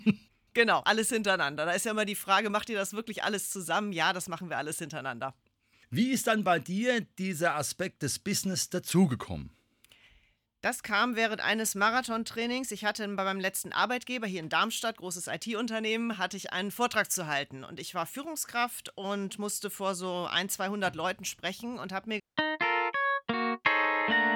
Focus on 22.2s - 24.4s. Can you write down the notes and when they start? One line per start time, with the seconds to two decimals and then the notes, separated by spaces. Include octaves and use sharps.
22.39 D#4
22.61 F4 A4 A#4
22.94 C#5
23.29 A#3 F#4
23.66 D#4 G#4 A4 C5 C#5
24.08 A3 A#3 D4 F#5 A#5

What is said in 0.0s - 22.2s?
genau, alles hintereinander. Da ist ja immer die Frage, macht ihr das wirklich alles zusammen? Ja, das machen wir alles hintereinander. Wie ist dann bei dir dieser Aspekt des Business dazugekommen? Das kam während eines Marathontrainings. Ich hatte bei meinem letzten Arbeitgeber hier in Darmstadt, großes IT-Unternehmen, hatte ich einen Vortrag zu halten. Und ich war Führungskraft und musste vor so ein, 200 Leuten sprechen und habe mir